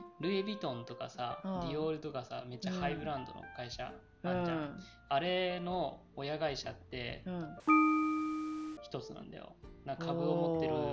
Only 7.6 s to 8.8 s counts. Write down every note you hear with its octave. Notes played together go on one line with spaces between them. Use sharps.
D#4 D#6 D7